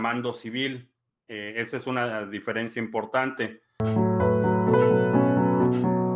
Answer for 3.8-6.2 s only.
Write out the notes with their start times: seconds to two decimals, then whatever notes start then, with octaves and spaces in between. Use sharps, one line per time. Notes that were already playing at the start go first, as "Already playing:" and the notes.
Already playing: A2
3.96 F#3
4.20 A2 B4
4.44 F#3
4.67 B2 A4
4.73 B4
4.81 A4
4.90 F#3
5.13 B2 C#4
5.37 F#3
5.60 B2
5.84 F#3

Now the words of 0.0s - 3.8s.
mando civil. Eh, esa es una diferencia importante.